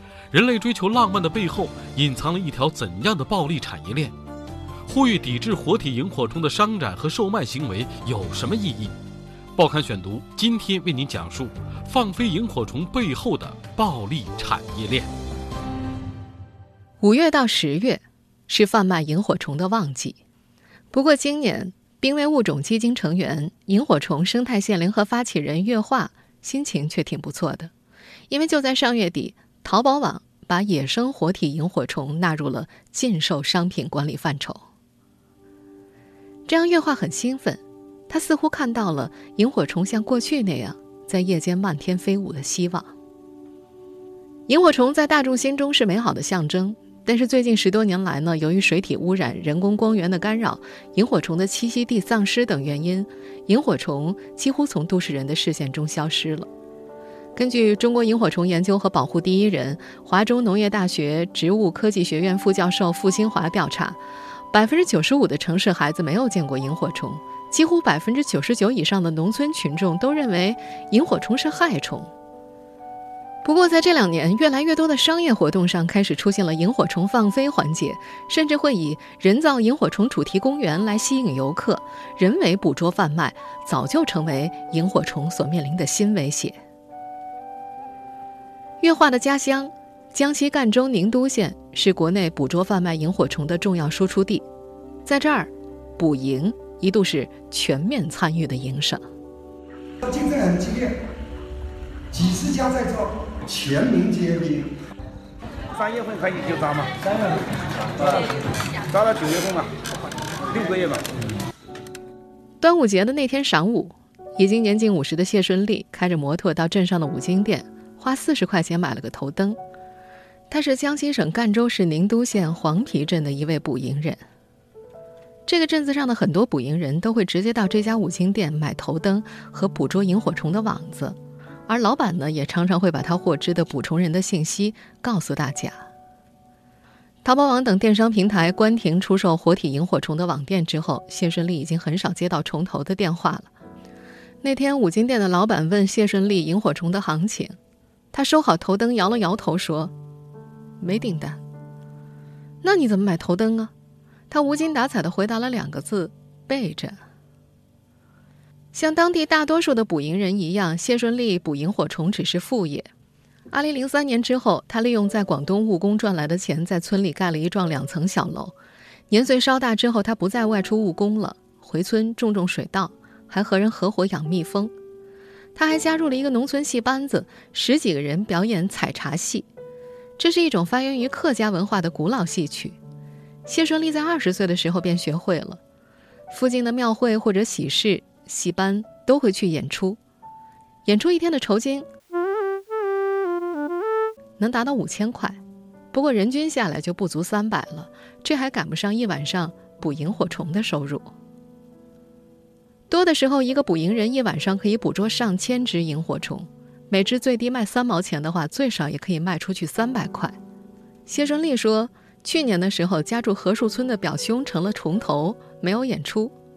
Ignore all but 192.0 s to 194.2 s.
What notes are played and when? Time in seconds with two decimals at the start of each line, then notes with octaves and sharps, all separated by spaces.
192.12 F4
192.26 G4
192.35 A4
192.41 G4
192.69 A4
192.84 G4
193.25 F4
193.40 F4
193.54 D4
193.68 F4
193.82 A4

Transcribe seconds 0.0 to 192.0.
人类追求浪漫的背后，隐藏了一条怎样的暴力产业链？呼吁抵制活体萤火虫的商展和售卖行为有什么意义？报刊选读今天为您讲述放飞萤火虫背后的暴利产业链。五月到十月是贩卖萤火虫的旺季，不过今年濒危物种基金成员、萤火虫生态线联合发起人岳化心情却挺不错的，因为就在上月底，淘宝网把野生活体萤火虫纳入了禁售商品管理范畴。这让月华很兴奋，他似乎看到了萤火虫像过去那样在夜间漫天飞舞的希望。萤火虫在大众心中是美好的象征，但是最近十多年来呢，由于水体污染、人工光源的干扰、萤火虫的栖息地丧失等原因，萤火虫几乎从都市人的视线中消失了。根据中国萤火虫研究和保护第一人、华中农业大学植物科技学院副教授傅新华调查。百分之九十五的城市孩子没有见过萤火虫，几乎百分之九十九以上的农村群众都认为萤火虫是害虫。不过，在这两年，越来越多的商业活动上开始出现了萤火虫放飞环节，甚至会以人造萤火虫主题公园来吸引游客，人为捕捉贩卖早就成为萤火虫所面临的新威胁。月化的家乡。江西赣州宁都县是国内捕捉贩卖萤火虫的重要输出地，在这儿，捕蝇一度是全面参与的营生。竞争很激烈，几十家在做，全民皆兵。三月份开始就招嘛，三月份，招到九月份嘛，六个月嘛。端午节的那天晌午，已经年近五十的谢顺利开着摩托到镇上的五金店，花四十块钱买了个头灯。他是江西省赣州市宁都县黄陂镇的一位捕蝇人。这个镇子上的很多捕蝇人都会直接到这家五金店买头灯和捕捉萤火虫的网子，而老板呢，也常常会把他获知的捕虫人的信息告诉大家。淘宝网等电商平台关停出售活体萤火虫的网店之后，谢顺利已经很少接到虫头的电话了。那天，五金店的老板问谢顺利萤火虫的行情，他收好头灯，摇了摇头说。没订单，那你怎么买头灯啊？他无精打采的回答了两个字：备着。像当地大多数的捕蝇人一样，谢顺利捕萤火虫只是副业。二零零三年之后，他利用在广东务工赚来的钱，在村里盖了一幢两层小楼。年岁稍大之后，他不再外出务工了，回村种种水稻，还和人合伙养蜜蜂。他还加入了一个农村戏班子，十几个人表演采茶戏。这是一种发源于客家文化的古老戏曲，谢顺利在二十岁的时候便学会了。附近的庙会或者喜事，戏班都会去演出，演出一天的酬金